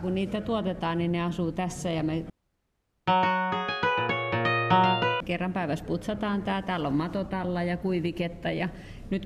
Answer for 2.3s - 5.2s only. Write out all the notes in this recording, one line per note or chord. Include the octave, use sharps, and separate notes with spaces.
F#3
F#4
G#4
G#5
B4
A#2
C#5
A#2
D#5
F#3
F5
B4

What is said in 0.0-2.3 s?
kun niitä tuotetaan, niin ne asuu tässä ja me